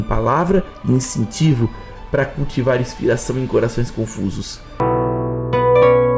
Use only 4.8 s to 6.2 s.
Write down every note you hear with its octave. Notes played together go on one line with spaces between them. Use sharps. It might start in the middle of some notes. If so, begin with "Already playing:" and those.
Already playing: B1 B2 B3 E4 G4 A4 B4
B3 B4
D5
C#4 C#5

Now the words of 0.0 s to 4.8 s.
palavra e incentivo para cultivar inspiração em corações confusos.